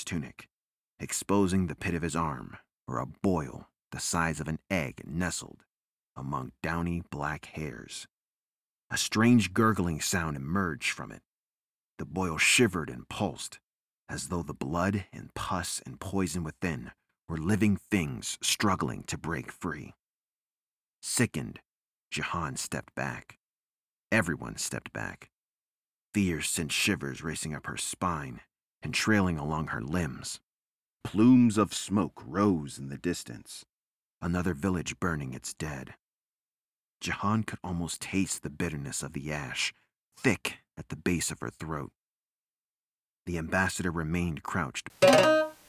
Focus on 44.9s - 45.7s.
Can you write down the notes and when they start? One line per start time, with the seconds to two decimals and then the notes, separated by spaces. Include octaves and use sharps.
45.02 F#3
45.07 C4
45.13 D#3
45.18 F#3
45.23 D#4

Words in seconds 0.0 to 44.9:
tunic, exposing the pit of his arm, where a boil the size of an egg nestled among downy black hairs. A strange gurgling sound emerged from it. The boil shivered and pulsed, as though the blood and pus and poison within were living things struggling to break free. Sickened, Jahan stepped back. Everyone stepped back. Fear sent shivers racing up her spine and trailing along her limbs. Plumes of smoke rose in the distance. Another village burning its dead. Jahan could almost taste the bitterness of the ash, thick at the base of her throat. The ambassador remained crouched